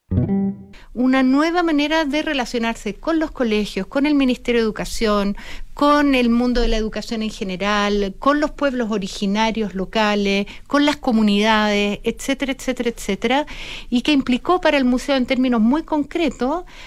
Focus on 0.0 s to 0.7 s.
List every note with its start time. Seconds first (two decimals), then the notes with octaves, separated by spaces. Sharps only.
0.11 F#2
0.17 B2
0.23 E3
0.29 G3